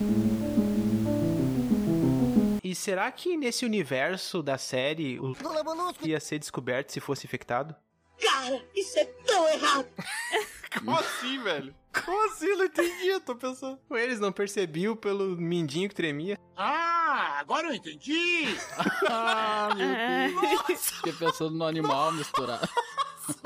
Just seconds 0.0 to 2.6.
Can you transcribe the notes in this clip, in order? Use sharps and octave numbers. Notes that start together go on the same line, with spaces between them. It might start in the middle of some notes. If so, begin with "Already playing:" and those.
Already playing: G#3
A2
A2
D4
G#3
A2
A2
D4
E3
C3
B3
G#3
E3
C3
B3
G#3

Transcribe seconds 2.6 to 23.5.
E será que nesse universo da série o ia ser descoberto se fosse infectado? Cara, isso é tão errado. Como assim, velho? Como assim? Não entendi, eu tô pensando. Eles não percebiam pelo mindinho que tremia? Ah, agora eu entendi. Ah, meu Deus. Fiquei pensando no animal misturado.